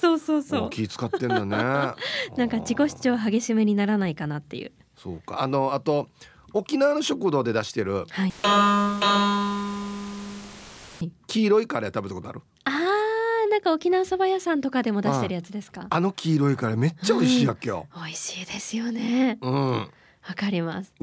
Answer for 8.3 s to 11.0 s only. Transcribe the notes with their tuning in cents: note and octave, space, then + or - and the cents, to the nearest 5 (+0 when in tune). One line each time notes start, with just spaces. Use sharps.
G#3 -35
G#3 -45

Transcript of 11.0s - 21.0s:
黄色いカレー食べたことある、はい、なんか沖縄そば屋さんとかでも出してるやつですか？あの黄色いからめっちゃ美味しいやっけよ、うん、美味しいですよね。うん。わかります。